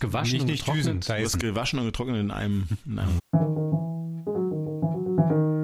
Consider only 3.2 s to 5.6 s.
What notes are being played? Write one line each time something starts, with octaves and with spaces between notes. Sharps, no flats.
E3
D#3
D#3
E3
G#3
F#3
D#3
D#3
E3
F#3
F#3
E3
D#3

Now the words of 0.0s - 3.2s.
gewaschen Nicht, und nicht Düsen, getrocknet. Du wirst gewaschen und getrocknet in einem, in einem